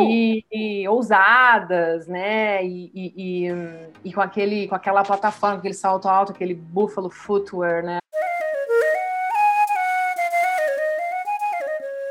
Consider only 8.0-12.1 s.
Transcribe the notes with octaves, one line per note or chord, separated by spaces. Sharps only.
D#5
F#5
F5
D#5
C#5
A#4
D#5
F#5
A#5
G#5
G#5
F#5
F5
F5
F#5
D#5
C#5
D#5
F5
F#5
G#5
G#5
F5
C#5
D#5
C#5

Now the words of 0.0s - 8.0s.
e, e ousadas, né? E, e- e, com aquele, com aquela plataforma, aquele salto alto, aquele buffalo footwear, né?